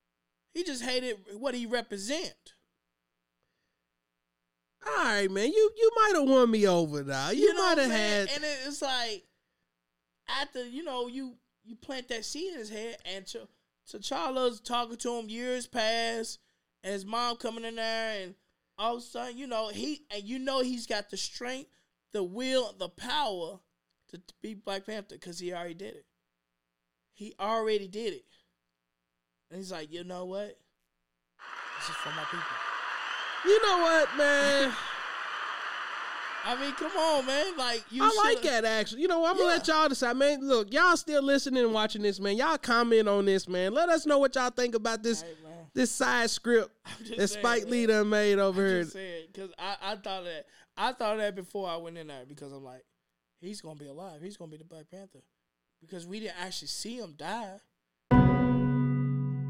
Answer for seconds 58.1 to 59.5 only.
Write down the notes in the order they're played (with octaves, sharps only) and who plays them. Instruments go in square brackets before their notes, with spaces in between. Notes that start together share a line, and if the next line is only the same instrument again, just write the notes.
[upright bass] C#3 F#3 [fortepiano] B3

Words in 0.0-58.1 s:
He just hated what he represent. All right, man. You you might have won me over now. You, know might have had. and it's like after you know you you plant that seed in his head, and Ch- T'Challa's talking to him years pass, and his mom coming in there, and all of a sudden you know he and you know he's got the strength, the will, the power to, to be Black Panther because he already did it. He already did it, and he's like, you know what? This is for my people. you know what, man? I mean, come on, man! Like you, I like shoulda- that actually. You know, what? I'm gonna Yeah. let y'all decide, man. Look, y'all still listening and watching this, man. Y'all comment on this, man. Let us know what y'all think about this man. this side script that saying, Spike. Lee done made over here. just saying because I, I thought that I thought that before I went in there because I'm like he's gonna be alive. He's gonna be the Black Panther because we didn't actually see him die.